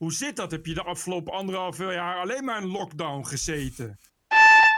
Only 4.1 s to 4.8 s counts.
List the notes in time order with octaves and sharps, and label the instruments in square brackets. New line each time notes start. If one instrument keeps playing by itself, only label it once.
[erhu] A5